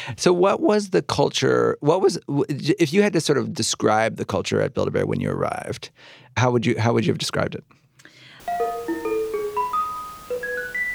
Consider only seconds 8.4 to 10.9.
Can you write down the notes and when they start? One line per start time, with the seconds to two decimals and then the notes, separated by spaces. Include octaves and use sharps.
8.48 F5
8.60 A#4
8.88 E4
9.05 A4
9.34 G#4
9.57 B5
9.73 D#6
10.30 B4
10.43 G#6
10.57 F#6
10.75 B6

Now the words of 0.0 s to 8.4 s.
So, what was the culture? What was if you had to sort of describe the culture at Build a Bear when you arrived? How would you how would you have described it?